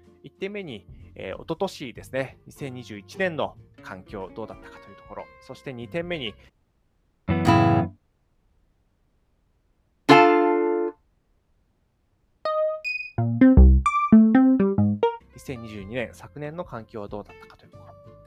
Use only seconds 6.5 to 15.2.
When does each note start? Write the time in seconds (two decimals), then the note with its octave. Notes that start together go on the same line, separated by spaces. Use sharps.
7.29 F#2 E3 B3
7.45 A2 C#3 E4
10.09 D4 F4 A4 F5 G#5 A5
12.45 D#5
12.85 D#7
13.18 A#2
13.41 C4
13.57 C2
13.86 D6
14.12 A3
14.35 C4
14.60 G3
14.78 G#2
15.03 A#4